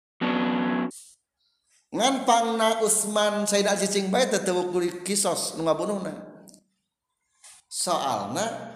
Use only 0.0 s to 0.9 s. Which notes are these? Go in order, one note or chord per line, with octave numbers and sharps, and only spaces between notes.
F#3 B3 C#4 D4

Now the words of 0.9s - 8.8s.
ngan pangna Utsman Sayyidina Ali cicing bae teh teu kisos nu ngabunuhna soalna